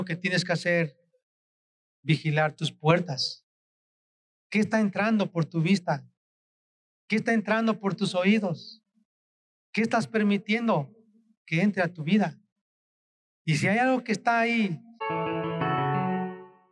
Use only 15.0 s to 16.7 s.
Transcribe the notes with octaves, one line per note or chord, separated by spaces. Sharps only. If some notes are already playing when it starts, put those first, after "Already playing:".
Already playing: A4 C#5
E3
E3
E3
C#3 F#4 A4
C#3
F#3